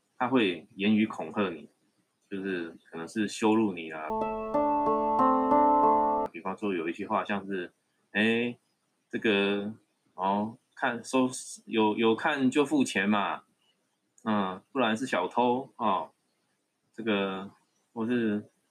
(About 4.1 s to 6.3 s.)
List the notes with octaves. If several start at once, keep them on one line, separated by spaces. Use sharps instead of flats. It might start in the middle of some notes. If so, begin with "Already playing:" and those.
Already playing: A3
E5
D4
A3
C4
D4
A3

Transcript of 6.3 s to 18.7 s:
比方说有一些话，像是哎，这个哦，看收有有看就付钱嘛，嗯，不然是小偷啊。这个或是